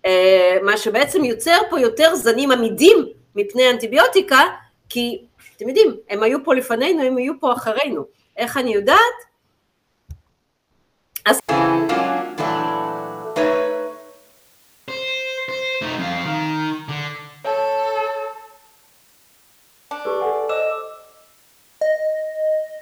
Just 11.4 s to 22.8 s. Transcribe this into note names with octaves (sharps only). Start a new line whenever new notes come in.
C#3 E3 C4 E4 G#4 A4
F#3 G#3 A#3 C#4 D4 F4
A#2 E3 F#3 A3 D4
A3 D#4 B4 C#5 E5
C5
C5
A3 D#4
F2 F5
D#3
D3
A4 C#5
D4
G4 B4
A4 F#5 G#5
C5 D#5 D6 E6 E7
D#5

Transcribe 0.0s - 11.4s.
מה שבעצם יוצר פה יותר זנים עמידים מפני אנטיביוטיקה, כי אתם יודעים, הם היו פה לפנינו, הם היו פה אחרינו. איך אני יודעת? אז